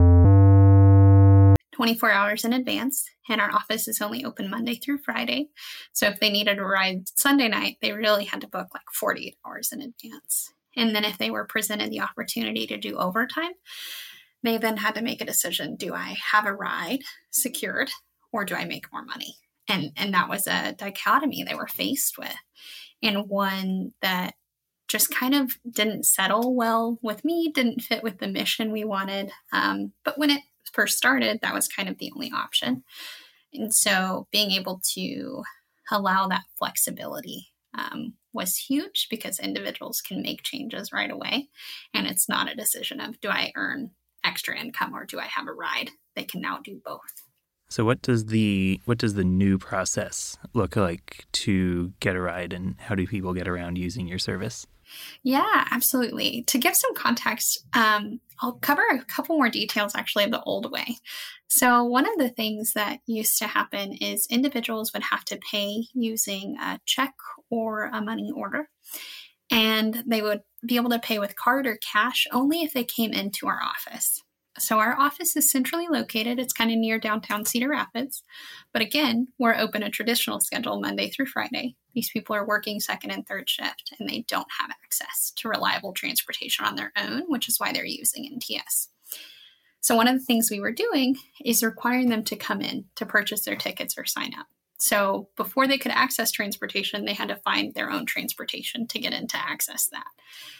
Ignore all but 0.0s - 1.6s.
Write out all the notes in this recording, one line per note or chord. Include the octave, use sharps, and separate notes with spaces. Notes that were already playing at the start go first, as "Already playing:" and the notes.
Already playing: F2
G2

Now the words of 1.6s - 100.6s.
24 hours in advance, and our office is only open Monday through Friday. So if they needed a ride Sunday night, they really had to book like 48 hours in advance. And then if they were presented the opportunity to do overtime, they then had to make a decision do I have a ride secured or do I make more money? And, and that was a dichotomy they were faced with, and one that just kind of didn't settle well with me, didn't fit with the mission we wanted. Um, but when it first started, that was kind of the only option. And so being able to allow that flexibility um, was huge because individuals can make changes right away. And it's not a decision of do I earn extra income or do I have a ride? They can now do both. So what does the what does the new process look like to get a ride and how do people get around using your service? Yeah, absolutely. To give some context, um, I'll cover a couple more details actually of the old way. So, one of the things that used to happen is individuals would have to pay using a check or a money order, and they would be able to pay with card or cash only if they came into our office. So our office is centrally located. It's kind of near downtown Cedar Rapids. But again, we're open a traditional schedule Monday through Friday. These people are working second and third shift and they don't have access to reliable transportation on their own, which is why they're using NTS. So one of the things we were doing is requiring them to come in to purchase their tickets or sign up. So before they could access transportation, they had to find their own transportation to get in to access that.